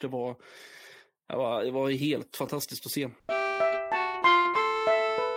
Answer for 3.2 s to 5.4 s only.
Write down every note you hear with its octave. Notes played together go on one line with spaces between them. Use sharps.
G4 E5
E5
F#4 A5
F4 C6
A4 C6
E5
B4